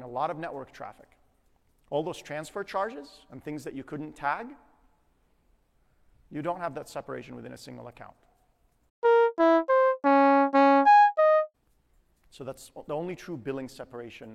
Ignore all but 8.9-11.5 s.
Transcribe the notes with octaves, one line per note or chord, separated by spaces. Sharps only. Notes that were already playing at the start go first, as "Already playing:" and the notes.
A#4
E4
C5
C#4
C#4
G#5
D#5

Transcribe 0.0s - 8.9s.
a lot of network traffic. All those transfer charges and things that you couldn't tag, you don't have that separation within a single account.